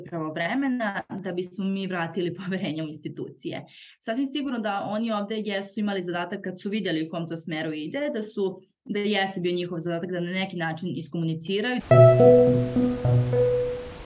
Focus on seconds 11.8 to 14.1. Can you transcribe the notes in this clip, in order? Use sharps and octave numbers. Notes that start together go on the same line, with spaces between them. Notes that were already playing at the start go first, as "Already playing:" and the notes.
B2 E5
B3
B2
B3
B2
B3